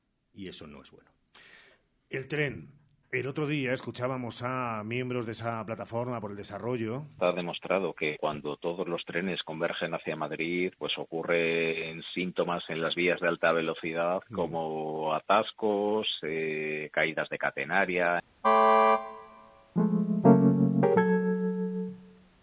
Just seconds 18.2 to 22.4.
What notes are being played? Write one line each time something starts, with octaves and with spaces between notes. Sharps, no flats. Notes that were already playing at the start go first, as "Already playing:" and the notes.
A3 C#5 G5 B5 C6 D6
F3 G#3 A3
C#3 F#3 A3 A#3 C#4
G4 G#4 A#4 C#5
F#3 A4 G#6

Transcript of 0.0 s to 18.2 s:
Y eso no es bueno. El tren, el otro día escuchábamos a miembros de esa plataforma por el desarrollo. Está demostrado que cuando todos los trenes convergen hacia Madrid, pues ocurren síntomas en las vías de alta velocidad mm. como atascos, eh, caídas de catenaria.